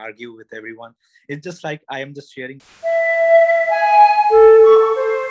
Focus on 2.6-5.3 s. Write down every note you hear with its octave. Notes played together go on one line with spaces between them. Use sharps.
E5
G#5
A4
C#6
A4
C5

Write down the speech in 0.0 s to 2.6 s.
argue with everyone. It's just like I am just sharing